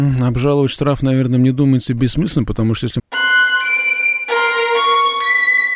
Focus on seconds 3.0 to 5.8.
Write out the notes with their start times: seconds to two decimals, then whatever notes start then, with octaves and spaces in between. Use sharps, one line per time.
3.12 C6 F#6
3.63 D7
4.28 A#4 C6
4.75 C#6
5.23 B6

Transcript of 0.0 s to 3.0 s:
обжаловать штраф, наверное, мне думается бессмысленно, потому что если